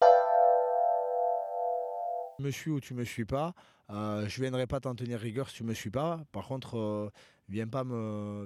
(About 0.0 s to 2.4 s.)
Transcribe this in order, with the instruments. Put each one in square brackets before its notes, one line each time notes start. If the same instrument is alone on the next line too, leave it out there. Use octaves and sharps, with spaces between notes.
[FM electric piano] B4 D5 E5 F5 G5 A5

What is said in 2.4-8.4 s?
me suis ou tu me suis pas. Je ne viendrai pas t'en tenir rigueur si tu me suis pas. Par contre, viens pas me,